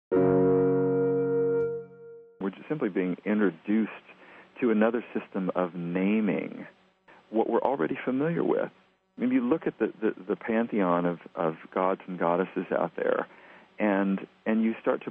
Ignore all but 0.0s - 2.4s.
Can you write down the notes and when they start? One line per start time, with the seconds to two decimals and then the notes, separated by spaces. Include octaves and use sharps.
0.12 C#3 F#3 A#4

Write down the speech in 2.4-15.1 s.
we're simply being introduced to another system of naming what we're already familiar with. I mean, you look at the, the, the pantheon of, of gods and goddesses out there, and and you start to